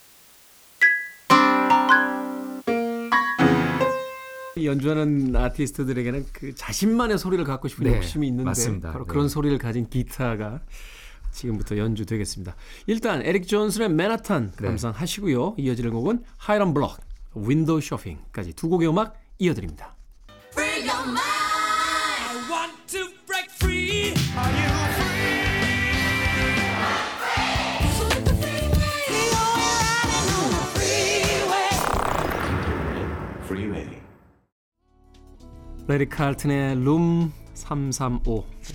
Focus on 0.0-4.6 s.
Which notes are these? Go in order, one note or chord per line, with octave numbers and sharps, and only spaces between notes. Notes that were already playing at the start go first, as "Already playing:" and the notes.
G#6 B6
G3 C4 D4 C6
G3 A#5
C6 F#6 G#6
A#3
B5 C#6 G#6 A#6
F2 C#3 E3 B3
C5